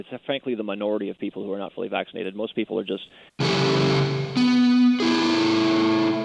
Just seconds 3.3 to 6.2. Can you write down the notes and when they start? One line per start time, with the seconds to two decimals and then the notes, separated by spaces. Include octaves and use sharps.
3.40 C#3 E3 G4 A4
4.37 B3
5.00 A3 E4 G#4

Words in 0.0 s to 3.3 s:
It's uh, frankly the minority of people who are not fully vaccinated. Most people are just